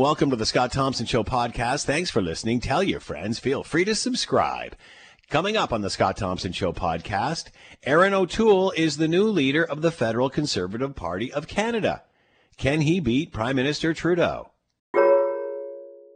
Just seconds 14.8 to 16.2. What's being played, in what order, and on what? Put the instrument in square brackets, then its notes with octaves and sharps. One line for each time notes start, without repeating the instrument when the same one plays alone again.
[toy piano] F4 G4 G#4 A#4 C#5 A#5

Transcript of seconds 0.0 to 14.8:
Welcome to the Scott Thompson Show podcast. Thanks for listening. Tell your friends. Feel free to subscribe. Coming up on the Scott Thompson Show podcast, Erin O'Toole is the new leader of the Federal Conservative Party of Canada. Can he beat Prime Minister Trudeau?